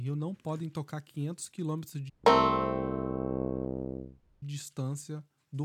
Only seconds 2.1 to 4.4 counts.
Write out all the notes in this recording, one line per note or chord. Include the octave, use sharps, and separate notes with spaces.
C2 A3 C4 A#4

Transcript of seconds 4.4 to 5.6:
distância do